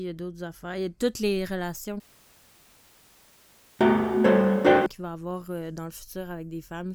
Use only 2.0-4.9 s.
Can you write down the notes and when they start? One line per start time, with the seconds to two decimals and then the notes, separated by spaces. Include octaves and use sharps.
3.81 A3 B3 F#4 G4 A#5
4.24 G3 A4 C5 C#5
4.65 D4 F#4 A#4 C5 D5 G5